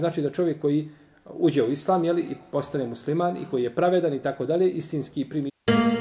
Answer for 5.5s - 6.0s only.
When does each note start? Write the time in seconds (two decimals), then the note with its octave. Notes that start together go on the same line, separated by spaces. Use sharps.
5.68 A#3